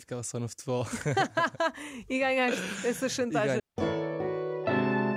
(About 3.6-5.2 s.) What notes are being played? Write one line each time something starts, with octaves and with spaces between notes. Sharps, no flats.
D#3 B3 E4 A4 C#5 D5
F#4 B4
C3 G#3 D4 F#4 E5 A5